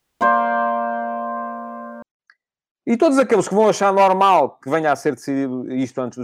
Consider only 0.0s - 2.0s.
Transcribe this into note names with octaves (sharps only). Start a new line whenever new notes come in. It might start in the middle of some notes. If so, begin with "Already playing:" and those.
A#3 C5 D5